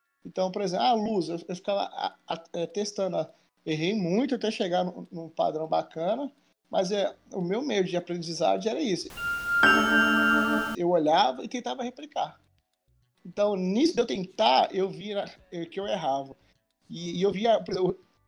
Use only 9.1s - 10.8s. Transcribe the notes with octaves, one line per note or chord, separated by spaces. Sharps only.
F6
A3 D4 E6 G6 F7